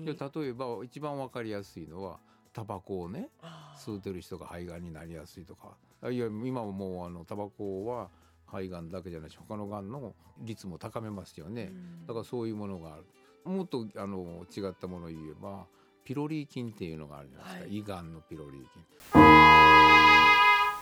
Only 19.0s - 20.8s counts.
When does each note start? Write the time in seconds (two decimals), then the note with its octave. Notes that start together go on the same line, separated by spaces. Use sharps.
19.15 D#2 G#4 B5